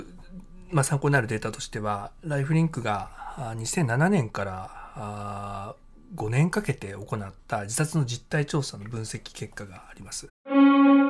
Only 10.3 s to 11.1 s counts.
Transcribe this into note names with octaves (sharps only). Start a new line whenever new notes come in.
C#4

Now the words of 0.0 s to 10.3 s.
まあ、参考になるデータとしては、ライフリンクがあ2007年からあ 5年かけて行った自殺の実態調査の分析結果があります。